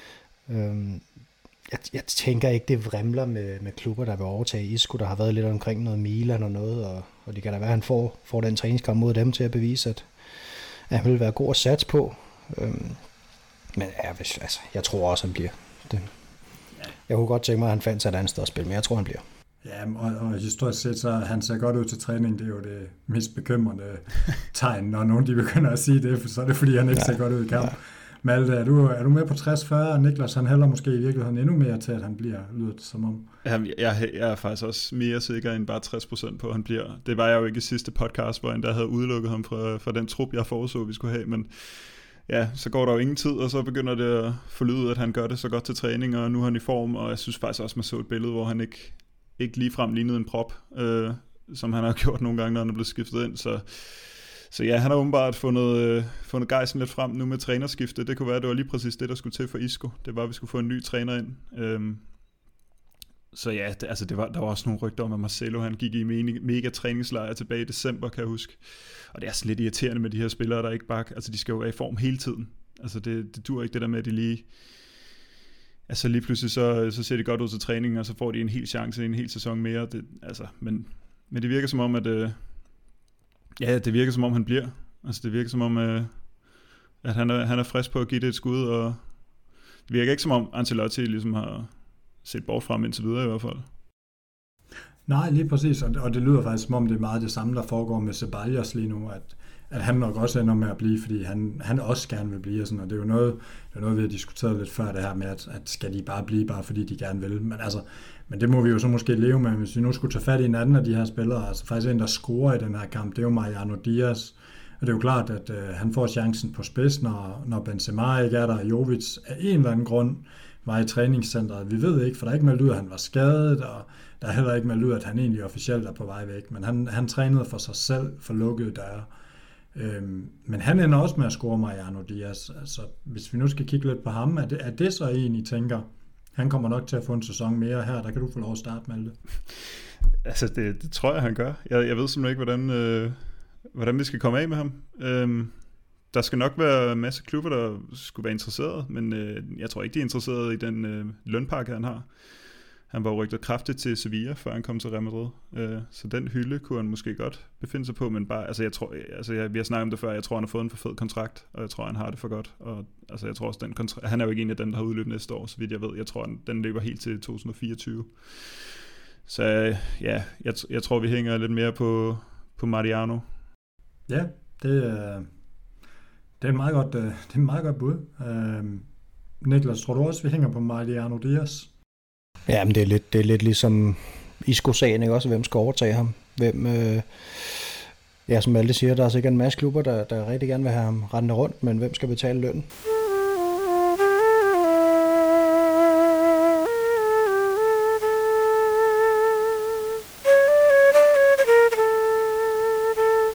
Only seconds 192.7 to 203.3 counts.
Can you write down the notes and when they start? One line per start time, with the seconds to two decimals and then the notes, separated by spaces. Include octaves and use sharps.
192.85 A4
193.07 G4
193.36 F4
193.58 G4
193.67 F4
193.97 G4
194.20 A4
194.42 G4
194.54 F4
194.64 E4
196.66 A#4
196.97 A4
197.27 G4
197.57 A4
198.01 A4
200.26 C#5
200.48 D5
200.70 C#5
200.93 D5
201.15 C#5
201.38 C#5
201.46 A#4
201.71 A#4
201.76 A4
202.96 A4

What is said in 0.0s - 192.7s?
Øhm, jeg, jeg tænker ikke, det vrimler med, med klubber, der vil overtage Isco. Der har været lidt omkring noget Milan og noget, og, og det kan da være, at han får, får den træningskamp mod dem til at bevise, at, at han vil være god at satse på. Øhm, men ja, hvis, altså, jeg tror også, han bliver. Det, jeg kunne godt tænke mig, at han fandt sig et andet sted at spille, men jeg tror, han bliver. Ja, og, og historisk set, så han ser godt ud til træning. Det er jo det mest bekymrende tegn, når nogen de begynder at sige det, for så er det, fordi han ikke ja. ser godt ud i kamp. Ja. Malte, er du, er du med på 60-40? Niklas, han hælder måske i virkeligheden endnu mere til, at han bliver, lyder det som om. Jamen, jeg, jeg er faktisk også mere sikker end bare 60% på, at han bliver. Det var jeg jo ikke i sidste podcast, hvor jeg endda havde udelukket ham fra, fra den trup, jeg foreså, vi skulle have, men ja, så går der jo ingen tid, og så begynder det at forlyde, at han gør det så godt til træning, og nu er han i form, og jeg synes faktisk også, man så et billede, hvor han ikke, ikke ligefrem lignede en prop, øh, som han har gjort nogle gange, når han er blevet skiftet ind, så så ja, han har åbenbart fundet, øh, fundet gejsen lidt frem nu med trænerskifte. Det kunne være, at det var lige præcis det, der skulle til for Isco. Det var, at vi skulle få en ny træner ind. Øhm, så ja, det, altså det var, der var også nogle rygter om, at Marcelo han gik i mega, mega træningslejr tilbage i december, kan jeg huske. Og det er sådan lidt irriterende med de her spillere, der ikke bare... Altså de skal jo være i form hele tiden. Altså det, det dur ikke det der med, at de lige... Altså lige pludselig så, så ser det godt ud til træningen, og så får de en hel chance i en hel sæson mere. Det, altså, men, men det virker som om, at... Øh, ja, det virker som om, han bliver. Altså det virker som om, øh, at han er, han er frisk på at give det et skud, og det virker ikke som om Ancelotti ligesom har set bort fra indtil videre i hvert fald. Nej, lige præcis, og det, og det lyder faktisk som om, det er meget det samme, der foregår med Ceballos lige nu, at, at han nok også ender med at blive, fordi han, han også gerne vil blive, og, sådan, og det er jo noget, det er noget, vi har diskuteret lidt før det her med, at, at skal de bare blive, bare fordi de gerne vil, men altså, men det må vi jo så måske leve med, hvis vi nu skulle tage fat i en anden af de her spillere, altså faktisk en, der scorer i den her kamp, det er jo Mariano Diaz, og det er jo klart, at øh, han får chancen på spids, når, når Benzema ikke er der, og Jovic af en eller anden grund var i træningscenteret. Vi ved ikke, for der er ikke meldt ud, at han var skadet, og der er heller ikke meldt ud, at han egentlig officielt er på vej væk. Men han, han trænede for sig selv for lukkede døre. Øhm, men han ender også med at score Mariano Diaz. Altså, hvis vi nu skal kigge lidt på ham, er det, er det så en, I tænker, han kommer nok til at få en sæson mere her, der kan du få lov at starte med det. Altså, det, det tror jeg, han gør. Jeg, jeg ved simpelthen ikke, hvordan, øh, hvordan vi skal komme af med ham. Øhm, der skal nok være en masse klubber, der skulle være interesseret, men øh, jeg tror ikke, de er interesseret i den øh, lønpakke, han har. Han var rygtet kraftigt til Sevilla, før han kom til Real Madrid. Øh, så den hylde kunne han måske godt befinde sig på, men bare, altså jeg tror, altså jeg, vi har snakket om det før, jeg tror, han har fået en for fed kontrakt, og jeg tror, han har det for godt. Og altså jeg tror også, den kontrakt, han er jo ikke en af dem, der har udløbet næste år, så vidt jeg ved. Jeg tror, den løber helt til 2024. Så øh, ja, jeg, jeg tror, vi hænger lidt mere på, på Mariano. Ja, det det er et meget godt, øh, det er et meget godt bud. Øh, Niklas, tror du også, vi hænger på Mariano Diaz? Ja, men det er lidt, det er lidt ligesom Isco-sagen, ikke også? Hvem skal overtage ham? Hvem, øh, ja, som alle siger, der er sikkert en masse klubber, der, der rigtig gerne vil have ham rendende rundt, men hvem skal betale løn?